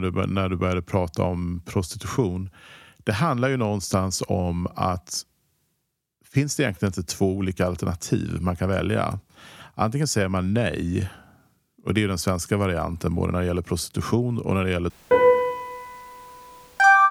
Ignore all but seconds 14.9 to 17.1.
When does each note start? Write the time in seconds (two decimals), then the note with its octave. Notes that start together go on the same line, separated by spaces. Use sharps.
15.11 B4
16.80 G5 D6